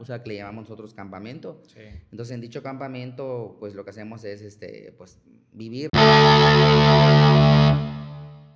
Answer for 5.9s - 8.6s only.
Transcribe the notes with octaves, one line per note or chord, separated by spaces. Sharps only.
D2 A4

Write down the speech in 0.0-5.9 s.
sea, que le llamamos nosotros campamento. Entonces, en dicho campamento, pues lo que hacemos es, este, pues, vivir,